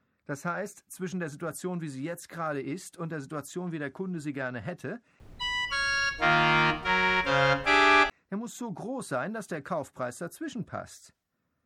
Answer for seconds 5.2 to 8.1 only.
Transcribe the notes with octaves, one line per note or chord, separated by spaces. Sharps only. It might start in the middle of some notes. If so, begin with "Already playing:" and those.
B5
C#5 F6
D#3 A#3 F4
F#3 A#4
C#3 C5 F5
D4 G4 G#4 E5 D6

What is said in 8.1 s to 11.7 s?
der muss so groß sein, dass der Kaufpreis dazwischen passt.